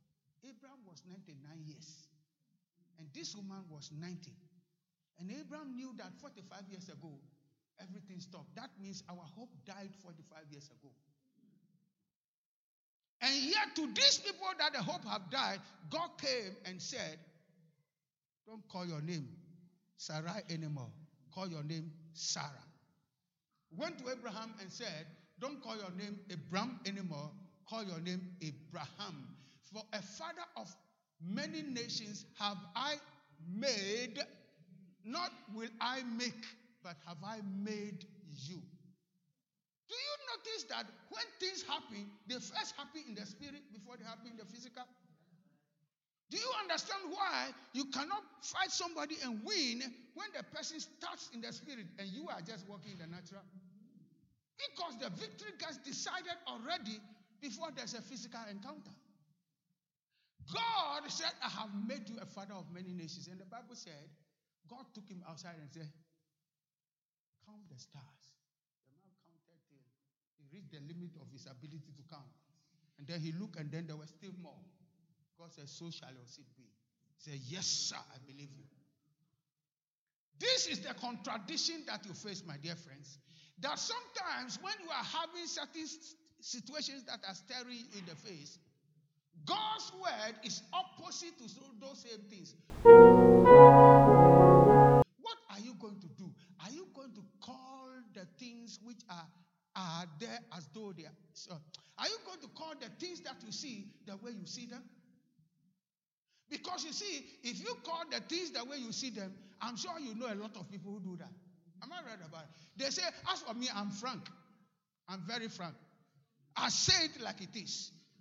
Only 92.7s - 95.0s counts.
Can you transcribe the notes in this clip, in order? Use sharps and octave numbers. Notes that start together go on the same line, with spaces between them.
A#2 F#3 B3 A#4
A#4
C#3 G#3 B3 B4
B4
C#3 F3 G#3 B3 G#4
F#4
C#3 G#3 B3 G#4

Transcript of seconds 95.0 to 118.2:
What are you going to do? Are you going to call the things which are, are there as though they are? So, are you going to call the things that you see the way you see them? Because you see, if you call the things the way you see them, I'm sure you know a lot of people who do that. Am I right about it? They say, as for me, I'm frank. I'm very frank. I say it like it is.